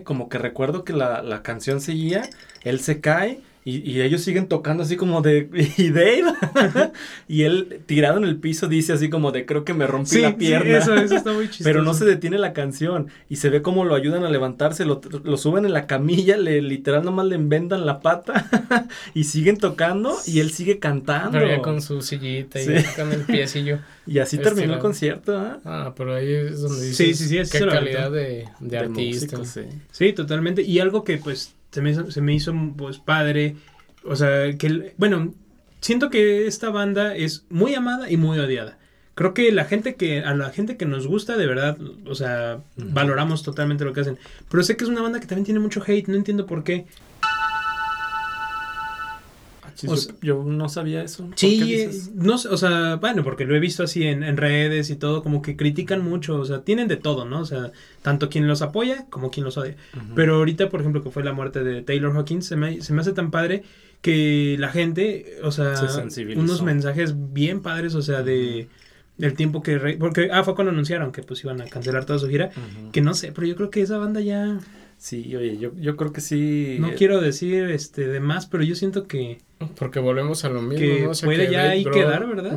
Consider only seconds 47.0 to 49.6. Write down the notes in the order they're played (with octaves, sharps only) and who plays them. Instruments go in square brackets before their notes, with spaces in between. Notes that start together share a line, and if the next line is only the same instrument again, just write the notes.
[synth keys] A5 E6 F#6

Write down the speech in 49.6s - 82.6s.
Sí, O yo- sea- yo no sabía eso. ¿Por qué Sí, eh, no o sea, bueno, porque lo he visto así en, en redes y todo, como que critican mucho, o sea, tienen de todo, ¿no? O sea, tanto quien los apoya como quien los odia. Ujú. Pero ahorita, por ejemplo, que fue la muerte de Taylor Hawkins, se me, se me hace tan padre que la gente, o sea, Se unos mensajes bien padres, o sea, de del tiempo que... re- porque, ah, fue cuando anunciaron que pues iban a cancelar toda su gira. Que no sé, pero yo creo que esa banda ya... Sí, oye, yo, yo creo que sí. No eh, quiero decir este de más, pero yo siento que... Porque volvemos a lo mismo, Que ¿no? O sea, puede que ya Dave ahí quedar, ¿verdad?